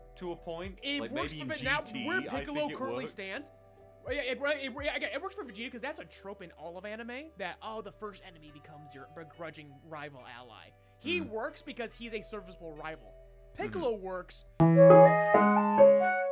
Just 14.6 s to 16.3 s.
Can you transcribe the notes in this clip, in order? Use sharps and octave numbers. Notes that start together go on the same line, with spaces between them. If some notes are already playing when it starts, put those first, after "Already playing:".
Already playing: E3
C#5
G#4
D#5
G#3 F#5
A5
C#5
F#5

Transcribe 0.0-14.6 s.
to a point. It like works maybe for but GT, now where Piccolo currently worked. stands. Yeah, it, it, it, it works for Vegeta because that's a trope in all of anime that oh the first enemy becomes your begrudging rival ally. He Hmm. works because he's a serviceable rival. Piccolo works